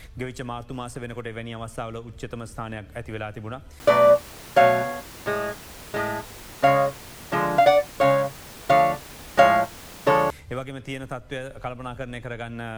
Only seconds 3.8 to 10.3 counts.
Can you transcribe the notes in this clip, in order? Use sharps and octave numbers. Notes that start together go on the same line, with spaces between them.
B2 F#3 A3 B4 D5
B2 F#3 A3 C#5 F5
A2 G#3
A2 G#3
C#3 G#3 C#5 F5
D3 F3 G#3
F5
D5 F#5
C#3 G#3 C#5 F5
D3 F3 A3 C#5 F5
A2 F3 G#3 C#5 F5
D3 F3 G#3 A4 C#5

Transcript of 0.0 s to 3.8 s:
ගෙවිච මාතු මාස වෙනකොට වැනි අවස්සාාවල උච්චතම ස්ථානයක් ඇති වෙලා තිබුණ.